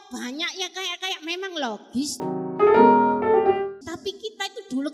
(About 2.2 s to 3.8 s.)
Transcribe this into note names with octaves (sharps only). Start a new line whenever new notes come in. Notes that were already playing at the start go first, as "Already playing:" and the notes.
Already playing: C3 D#3 F#3
G#4
A4
E2 B2 G#3 C#4 A#4
A4
G4
G4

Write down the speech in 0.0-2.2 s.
banyak ya kayak kayak memang logis,